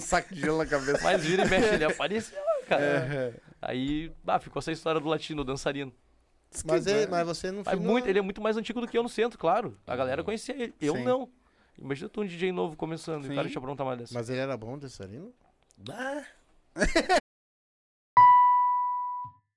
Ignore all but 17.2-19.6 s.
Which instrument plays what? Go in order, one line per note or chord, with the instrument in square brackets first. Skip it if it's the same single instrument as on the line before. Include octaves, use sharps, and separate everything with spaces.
[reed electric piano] B5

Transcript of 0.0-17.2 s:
saco de gelo na cabeça. Mas vira e mexe, ele apareceu, cara. É. Aí, bah, ficou essa história do latino, dançarino. Mas, ele, vai. mas você não Mas foi muito, no- ele é muito mais antigo do que eu no centro, claro. A galera conhecia ele. Eu Sim. não. Imagina tu um DJ novo começando e Sim. o cara te aprontar mais dessa. Mas ele era bom dançarino? Ah,